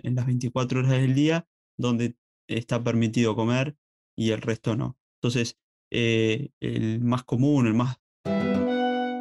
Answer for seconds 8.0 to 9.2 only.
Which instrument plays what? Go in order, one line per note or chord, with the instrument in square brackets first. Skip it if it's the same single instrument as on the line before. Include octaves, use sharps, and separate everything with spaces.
[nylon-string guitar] E3 G3 [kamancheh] E5
[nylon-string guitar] G3 B3
B3 D4
[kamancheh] F#5